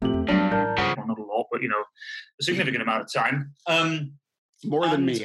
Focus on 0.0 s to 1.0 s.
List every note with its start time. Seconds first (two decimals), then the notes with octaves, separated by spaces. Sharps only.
0.02 A2 C3 F3 A3 G4 F#7
0.13 E2
0.28 G2 F#3 B3 D4
0.52 A1 A#4 D5 A5 A#5 G6
0.78 G2 C#3 F3 F#5 D#6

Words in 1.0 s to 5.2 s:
Well, not a lot, but you know, a significant amount of time. Um, more and than me.